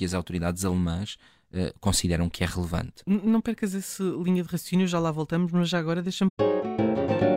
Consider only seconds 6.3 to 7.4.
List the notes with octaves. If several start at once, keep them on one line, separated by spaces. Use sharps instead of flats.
F#3 G3 D#4 G#4 C5 C#5
A3 F#4
D#2 C3 A3 E4 A#4
F2 C#3 G4
D#3 F3 C4 G#4 A5
D#3 F#3 G3 A#3 D4 F4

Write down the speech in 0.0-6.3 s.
as autoridades alemãs consideram que é relevante. Não percas essa linha de raciocínio, já lá voltamos, mas já agora deixa-me